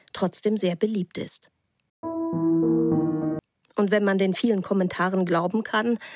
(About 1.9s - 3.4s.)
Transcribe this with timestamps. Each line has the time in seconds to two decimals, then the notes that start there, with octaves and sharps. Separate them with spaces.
2.03 E4
2.33 E3
2.62 A#3
2.91 D#3
3.21 D#4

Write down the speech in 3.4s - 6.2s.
Und wenn man den vielen Kommentaren glauben kann,